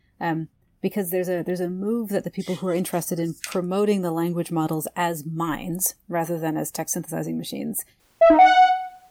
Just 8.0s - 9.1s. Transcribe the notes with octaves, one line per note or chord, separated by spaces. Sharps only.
E5
D#4
F#5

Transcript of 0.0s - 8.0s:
Um, because there's a there's a move that the people who are interested in promoting the language models as minds rather than as text synthesizing machines